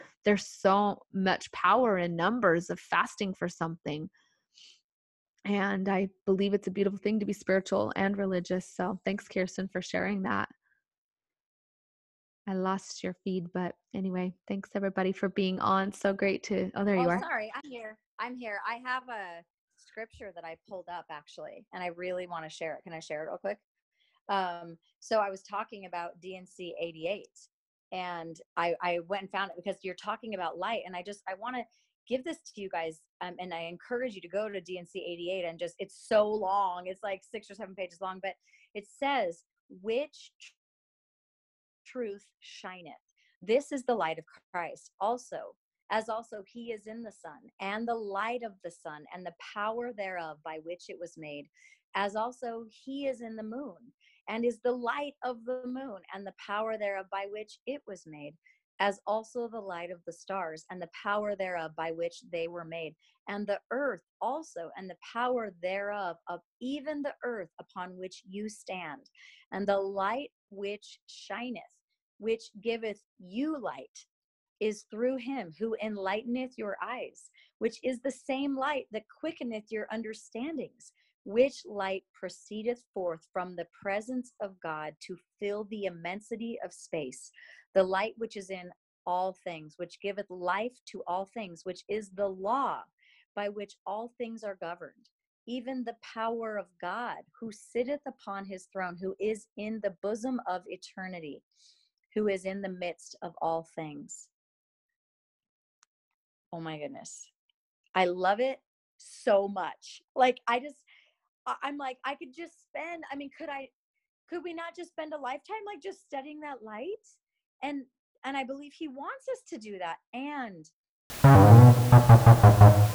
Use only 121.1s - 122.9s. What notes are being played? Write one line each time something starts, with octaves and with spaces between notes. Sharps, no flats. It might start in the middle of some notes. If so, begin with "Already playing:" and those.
C#3
G2
G#2
A#2
B2
B2
A#2
A#2
G#2
G#2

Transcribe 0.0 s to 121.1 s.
There's so much power in numbers of fasting for something. And I believe it's a beautiful thing to be spiritual and religious. So thanks, Kirsten, for sharing that. I lost your feed, but anyway, thanks everybody for being on. So great to. Oh, there oh, you are. Sorry, I'm here. I'm here. I have a scripture that I pulled up actually, and I really want to share it. Can I share it real quick? Um, so I was talking about D&C 88, and I, I went and found it because you're talking about light, and I just I want to give this to you guys, um, and I encourage you to go to D&C 88 and just it's so long. It's like six or seven pages long, but it says which truth shineth. This is the light of Christ. Also, as also he is in the sun, and the light of the sun, and the power thereof by which it was made, as also he is in the moon, and is the light of the moon, and the power thereof by which it was made, as also the light of the stars, and the power thereof by which they were made, and the earth also, and the power thereof of even the earth upon which you stand, and the light which shineth, which giveth you light is through him who enlighteneth your eyes, which is the same light that quickeneth your understandings, which light proceedeth forth from the presence of God to fill the immensity of space, the light which is in all things, which giveth life to all things, which is the law by which all things are governed. Even the power of God, who sitteth upon his throne, who is in the bosom of eternity, who is in the midst of all things oh my goodness. I love it so much. Like i just i'm like i could just spend i mean could i could we not just spend a lifetime like just studying that light? And and i believe he wants us to do that. And